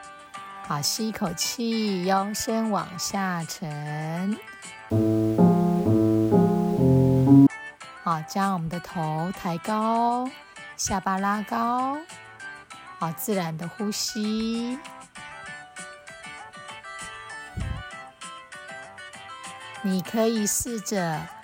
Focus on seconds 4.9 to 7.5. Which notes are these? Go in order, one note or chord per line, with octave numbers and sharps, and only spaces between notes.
A2
F3 G#3
A2
F3 G#3
F1
C#3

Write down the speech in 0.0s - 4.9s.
好，吸一口气，腰身往下沉，